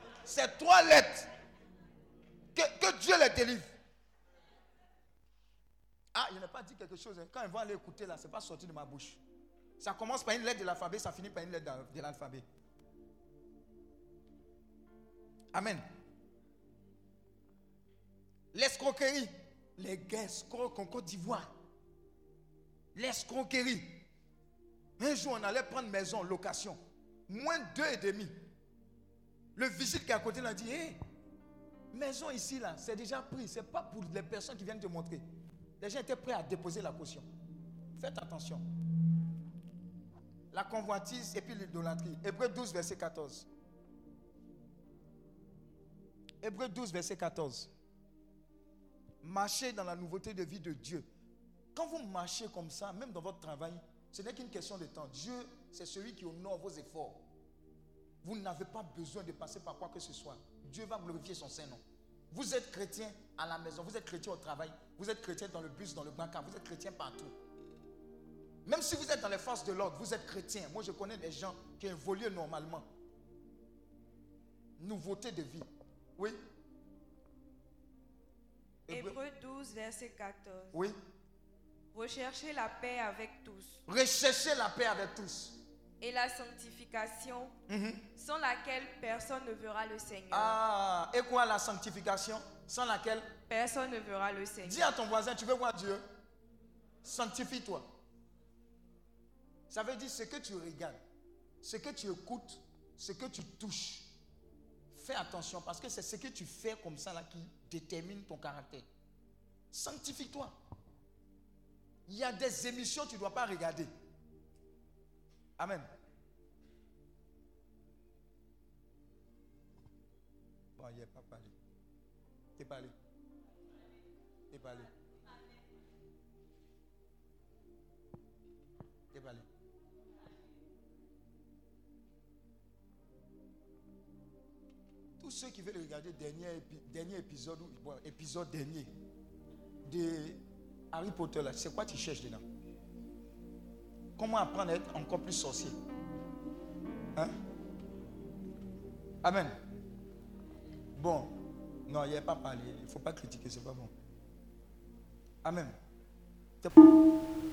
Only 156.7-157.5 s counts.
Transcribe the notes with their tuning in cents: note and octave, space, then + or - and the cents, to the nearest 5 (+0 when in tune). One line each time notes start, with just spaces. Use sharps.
D#4 +40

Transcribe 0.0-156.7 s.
C'est trois lettres. Que, Dieu les délivre. Ah, il n'a pas dit quelque chose. Hein. Quand ils vont aller écouter là, ce n'est pas sorti de ma bouche. Ça commence par une lettre de l'alphabet, ça finit par une lettre de l'alphabet. Amen. L'escroquerie. Les gars escrocs en Côte d'Ivoire. L'escroquerie. Un jour, on allait prendre maison, location. Moins deux et demi. Le visite qui est à côté, il a dit, hé, maison ici, là, c'est déjà pris. Ce n'est pas pour les personnes qui viennent te montrer. Les gens étaient prêts à déposer la caution. Faites attention la convoitise et puis l'idolâtrie. Hébreu 12, verset 14. Hébreu 12, verset 14. Marchez dans la nouveauté de vie de Dieu. Quand vous marchez comme ça, même dans votre travail, ce n'est qu'une question de temps. Dieu, c'est celui qui honore vos efforts. Vous n'avez pas besoin de passer par quoi que ce soit. Dieu va glorifier son Saint-Nom. Vous êtes chrétien à la maison, vous êtes chrétien au travail, vous êtes chrétien dans le bus, dans le banc, vous êtes chrétien partout. Même si vous êtes dans les forces de l'ordre, vous êtes chrétien. Moi, je connais des gens qui évoluent normalement. Nouveauté de vie. Oui. Hébreu 12, verset 14. Oui. Recherchez la paix avec tous. Recherchez la paix avec tous. Et la sanctification, Mhm. sans laquelle personne ne verra le Seigneur. Ah, et quoi la sanctification Sans laquelle? Personne ne verra le Seigneur. Dis à ton voisin, tu veux voir Dieu? Sanctifie-toi. Ça veut dire ce que tu regardes, ce que tu écoutes, ce que tu touches. Fais attention parce que c'est ce que tu fais comme ça là qui détermine ton caractère. Sanctifie-toi. Il y a des émissions que tu ne dois pas regarder. Amen. Bon, il a pas parlé. T'es parlé. T'es parlé. T'es parlé. Tous ceux qui veulent regarder dernier, dernier épisode, bon, épisode dernier de Harry Potter, c'est quoi tu cherches dedans? Comment apprendre à être encore plus sorcier? Hein? Amen. Bon, non, il n'y a pas parlé. Il ne faut pas critiquer, c'est pas bon. Amen. C'est